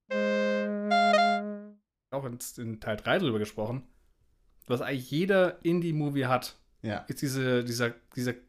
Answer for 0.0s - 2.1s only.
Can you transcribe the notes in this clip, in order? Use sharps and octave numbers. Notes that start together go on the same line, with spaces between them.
G#3 C5
F5
D#5
F5